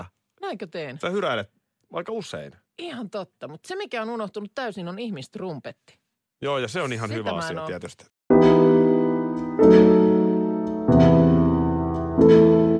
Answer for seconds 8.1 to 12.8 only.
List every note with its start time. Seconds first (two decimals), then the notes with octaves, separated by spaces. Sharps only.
8.30 E3 B3 D#4 G4 B4
9.59 F#3 A3 D#4 A4
10.88 E2 C3 E3 B3
12.17 E3 A3 E4 A4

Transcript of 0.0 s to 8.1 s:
näin? Näinkö teen? Sä hyräilet aika usein. Ihan totta, mutta se mikä on unohtunut täysin on ihmistrumpetti. Joo, ja se on ihan Sitä hyvä asia oo- tietysti.